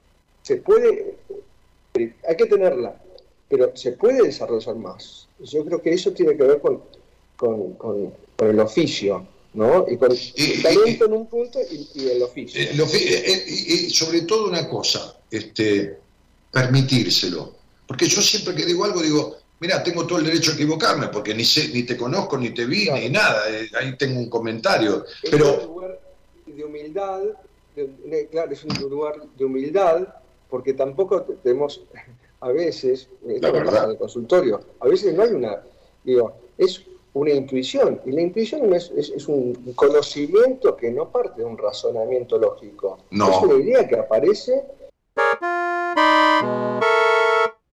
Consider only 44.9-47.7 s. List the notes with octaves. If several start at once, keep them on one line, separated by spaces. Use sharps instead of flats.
G#4 A#4 C#5 D5
F4
D#4 D5 B5 C6
B2 G#3
A4 A#4 E5 C#6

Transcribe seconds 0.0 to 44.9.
se puede hay que tenerla, pero se puede desarrollar más. Yo creo que eso tiene que ver con, con, el oficio, ¿no? Y con el talento en un punto y, el oficio. Eh, eh, y, sobre todo una cosa, este, permitírselo. Porque yo siempre que digo algo digo, mira, tengo todo el derecho a equivocarme, porque ni sé, ni te conozco, ni te vi, ni nada, eh, ahí tengo un comentario. pero... Es un lugar de humildad, claro, es un lugar de humildad, porque tampoco tenemos, a veces, la verdad. en el consultorio, a veces no hay una, digo, es una intuición, y la intuición es, es, un conocimiento que no parte de un razonamiento lógico, no. es una idea que aparece,